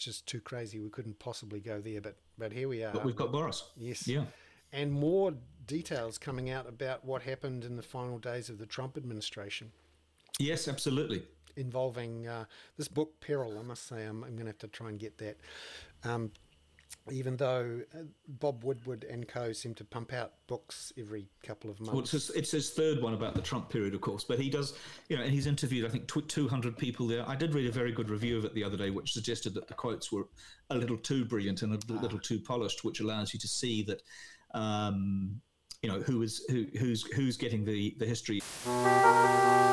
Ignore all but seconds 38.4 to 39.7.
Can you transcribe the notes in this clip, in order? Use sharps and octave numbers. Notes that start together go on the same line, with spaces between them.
B2
G4
B2 A#4
A#4
G4
B2